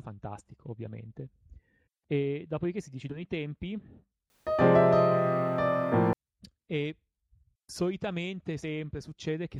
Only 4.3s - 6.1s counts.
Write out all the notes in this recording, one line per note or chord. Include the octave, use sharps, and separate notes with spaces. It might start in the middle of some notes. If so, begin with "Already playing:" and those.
D#5
C3 F3 G#3 C4 D5
E5
D#5
D5
A2 F3 A#3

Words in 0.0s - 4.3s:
fantastico, ovviamente. E dopodiché si decidono i tempi